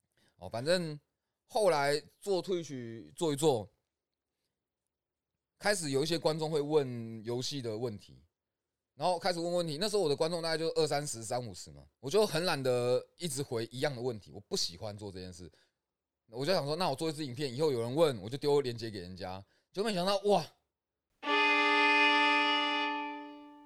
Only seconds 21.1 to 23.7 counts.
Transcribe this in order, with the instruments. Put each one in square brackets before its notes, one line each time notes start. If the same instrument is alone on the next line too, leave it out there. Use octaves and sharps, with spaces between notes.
[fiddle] D4 G#4